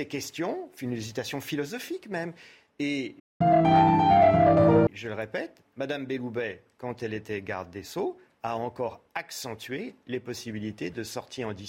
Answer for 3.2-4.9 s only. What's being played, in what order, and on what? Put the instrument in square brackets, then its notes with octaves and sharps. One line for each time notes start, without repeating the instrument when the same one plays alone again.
[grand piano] E3 F5
E5
G2 G5
A5
G2 A5
G5
G2 F5
E5
E3 F5
D5
A2 D5
A#4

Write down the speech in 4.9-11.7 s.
je le répète, Madame Belloubet, quand elle était garde des Sceaux, a encore accentué les possibilités de sortie